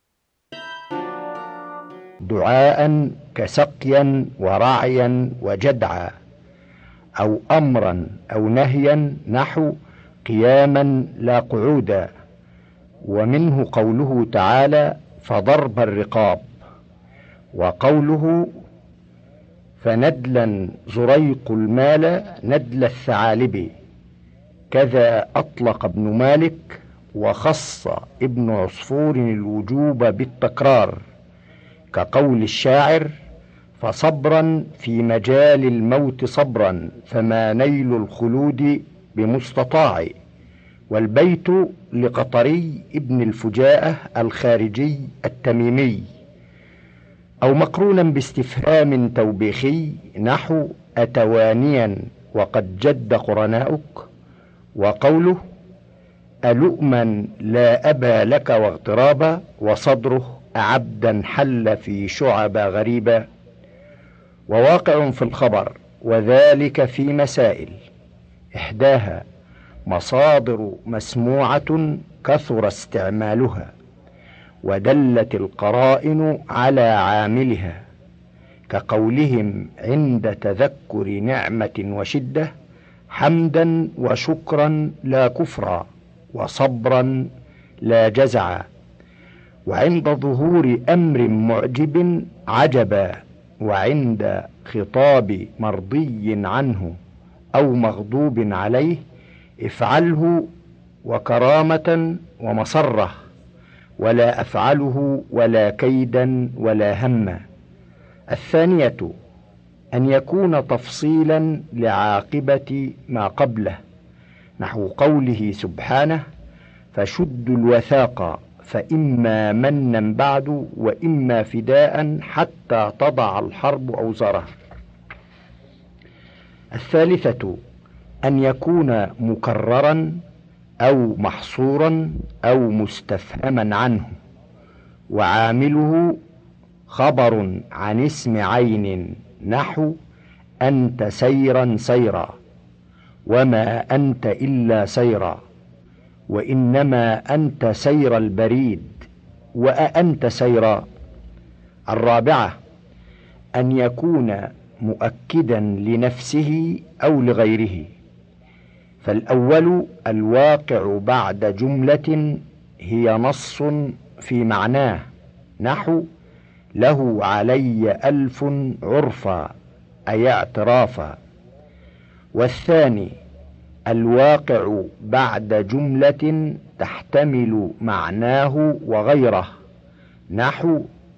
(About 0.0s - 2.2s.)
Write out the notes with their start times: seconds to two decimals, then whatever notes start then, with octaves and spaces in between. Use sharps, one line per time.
0.52 E5 A#5 B5 G6
0.91 F3 F#3 A#3 D4
1.35 A#4
1.90 F#3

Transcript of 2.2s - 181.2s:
دعاء كسقيا ورعيا وجدعا أو أمرا أو نهيا نحو قياما لا قعودا ومنه قوله تعالى فضرب الرقاب وقوله فندلا زريق المال ندل الثعالب. كذا أطلق ابن مالك وخص ابن عصفور الوجوب بالتكرار. كقول الشاعر فصبرا في مجال الموت صبرا فما نيل الخلود بمستطاع. والبيت لقطري ابن الفجاءة الخارجي التميمي. أو مقرونا باستفهام توبيخي نحو أتوانيا وقد جد قرناؤك وقوله ألؤما لا أبا لك واغترابا وصدره أعبدا حل في شعب غريبا وواقع في الخبر وذلك في مسائل إحداها مصادر مسموعة كثر استعمالها. ودلت القرائن على عاملها كقولهم عند تذكر نعمة وشدة حمدا وشكرا لا كفرا وصبرا لا جزعا وعند ظهور أمر معجب عجبا وعند خطاب مرضي عنه أو مغضوب عليه افعله وكرامة ومصرة. ولا أفعله ولا كيدا ولا هما. الثانية أن يكون تفصيلا لعاقبة ما قبله نحو قوله سبحانه فشدوا الوثاق فإما منا بعد وإما فداء حتى تضع الحرب أوزارها الثالثة أن يكون مكررا أو محصورا أو مستفهما عنه وعامله خبر عن اسم عين نحو أنت سيرا سيرا وما أنت إلا سيرا وإنما أنت سير البريد وأأنت سيرا. الرابعة أن يكون مؤكدا لنفسه أو لغيره. فالأول الواقع بعد جملة هي نص في معناه. نحو له علي ألف عرفا أي اعترافا. والثاني الواقع بعد جملة تحتمل معناه وغيره. نحو